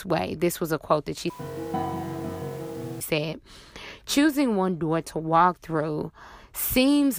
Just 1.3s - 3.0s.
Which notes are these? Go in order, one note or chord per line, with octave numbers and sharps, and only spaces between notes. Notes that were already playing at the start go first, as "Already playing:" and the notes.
Already playing: B5
F#1
E3
F#2 F#5 B5
E3
F#1
F#2
F#1
E3
B2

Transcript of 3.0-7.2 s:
said Choosing one door to walk through seems